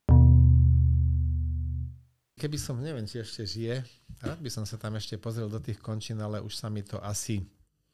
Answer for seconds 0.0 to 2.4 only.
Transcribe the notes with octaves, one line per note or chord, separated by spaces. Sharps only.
D#2 B2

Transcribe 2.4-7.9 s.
Keby som, neviem, či ešte žije, rád by som sa tam ešte pozrel do tých končín, ale už sa mi to asi